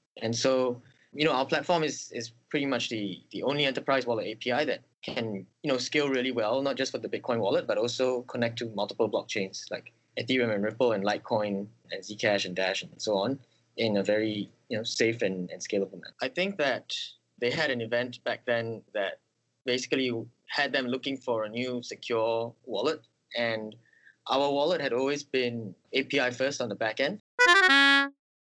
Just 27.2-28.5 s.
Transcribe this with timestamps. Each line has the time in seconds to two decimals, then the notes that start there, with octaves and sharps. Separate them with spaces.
27.39 B4
27.47 F4
27.54 G4
27.62 F#4
27.69 C#4